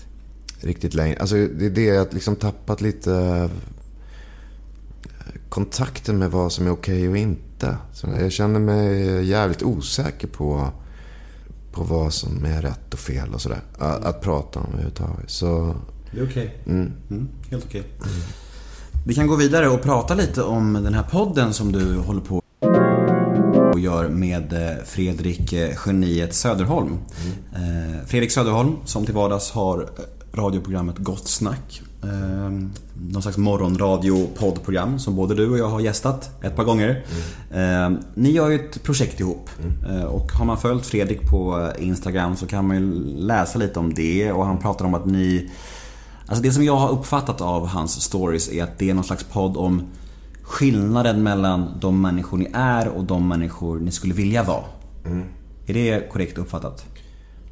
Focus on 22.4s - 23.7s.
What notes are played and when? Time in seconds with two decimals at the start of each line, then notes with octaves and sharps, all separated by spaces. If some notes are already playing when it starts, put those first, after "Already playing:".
22.62 F3 F#3 A3 E4 C5 D#5
22.74 B2 F#4 G4 C#5 F5
22.92 B2
23.07 F3 C#5 F#5
23.35 G3 G#3 E4
23.53 A3 C4 G#4 C5 D5 E5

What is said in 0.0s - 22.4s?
riktigt längre. Alltså det är det, jag liksom tappat lite eh, kontakten med vad som är okej och inte. Så jag känner mig jävligt osäker på, på vad som är rätt och fel och sådär. Att, att prata om överhuvudtaget. Så, Det är okej. Mm, helt okej. Vi kan gå vidare och prata lite om den här podden som du håller på